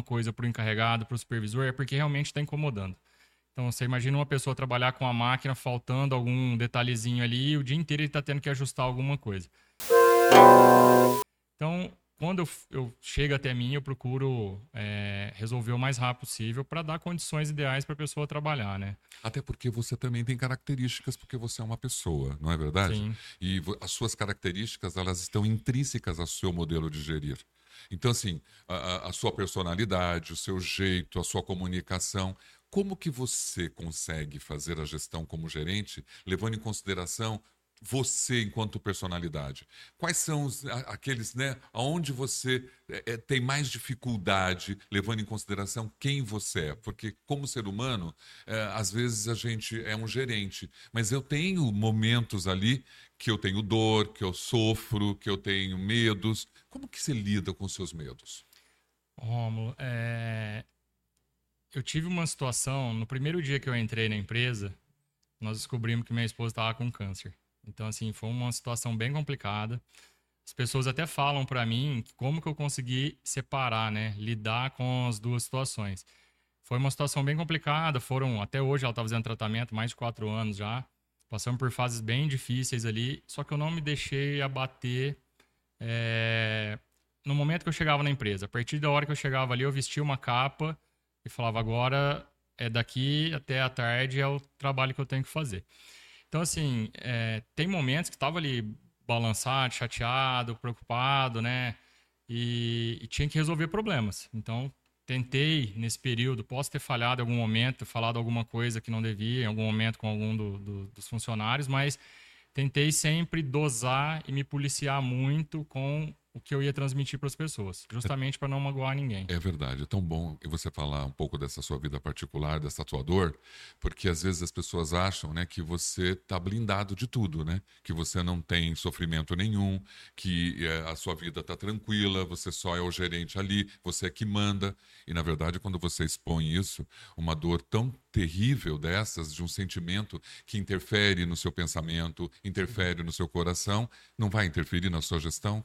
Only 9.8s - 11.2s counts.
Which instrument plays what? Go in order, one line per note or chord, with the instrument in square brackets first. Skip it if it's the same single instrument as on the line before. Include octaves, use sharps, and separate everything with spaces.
[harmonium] F4 C5 [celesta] A#4
[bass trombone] B2 [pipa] F#3 G3 [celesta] G#4 B5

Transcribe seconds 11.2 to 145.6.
Então, quando eu, eu chego até mim, eu procuro é, resolver o mais rápido possível para dar condições ideais para a pessoa trabalhar, né? Até porque você também tem características, porque você é uma pessoa, não é verdade? Sim. E as suas características, elas estão intrínsecas ao seu modelo de gerir. Então, assim, a, a sua personalidade, o seu jeito, a sua comunicação, como que você consegue fazer a gestão como gerente, levando em consideração você enquanto personalidade? Quais são os, aqueles, né, aonde você é, tem mais dificuldade, levando em consideração quem você é? Porque como ser humano, é, às vezes a gente é um gerente, mas eu tenho momentos ali que eu tenho dor, que eu sofro, que eu tenho medos. Como que você lida com seus medos? Rômulo, é... eu tive uma situação, no primeiro dia que eu entrei na empresa, nós descobrimos que minha esposa estava com câncer. Então, assim, foi uma situação bem complicada. As pessoas até falam para mim como que eu consegui separar, né? Lidar com as duas situações. Foi uma situação bem complicada. Foram, até hoje, ela está fazendo tratamento mais de quatro anos já. Passamos por fases bem difíceis ali. Só que eu não me deixei abater é, no momento que eu chegava na empresa. A partir da hora que eu chegava ali, eu vestia uma capa e falava: agora é daqui até a tarde é o trabalho que eu tenho que fazer. Então, assim, é, tem momentos que estava ali balançado, chateado, preocupado, né? E, e, tinha que resolver problemas. Então, tentei nesse período, posso ter falhado em algum momento, falado alguma coisa que não devia, em algum momento com algum do, do, dos funcionários, mas tentei sempre dosar e me policiar muito com o que eu ia transmitir para as pessoas, justamente para não magoar ninguém. É verdade, é tão bom você falar um pouco dessa sua vida particular, dessa tua dor, porque às vezes as pessoas acham, né, que você está blindado de tudo, né, que você não tem sofrimento nenhum, que é, a sua vida está tranquila, você só é o gerente ali, você é que manda, e na verdade quando você expõe isso, uma dor tão terrível dessas, de um sentimento que interfere no seu pensamento, interfere no seu coração, não vai interferir na sua gestão?